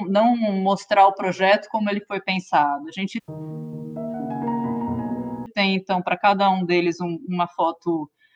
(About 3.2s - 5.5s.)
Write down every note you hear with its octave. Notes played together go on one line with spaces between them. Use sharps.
D#3 D#5
A#3
D#3
A#3 E5
F#5
C#3
G#5
A#3
A#5
B2 B5
A#5
B1
G#5
B2
B4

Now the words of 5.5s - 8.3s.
tem, então, para cada um deles um, uma foto